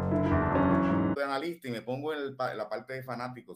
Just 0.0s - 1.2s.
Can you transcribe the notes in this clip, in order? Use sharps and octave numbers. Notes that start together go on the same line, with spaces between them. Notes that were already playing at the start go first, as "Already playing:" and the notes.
Already playing: F#1
D3 E4
E4
E2
D4
F#3 C#4
E3
G#2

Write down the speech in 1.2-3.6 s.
de analista y me pongo en, la parte de fanático,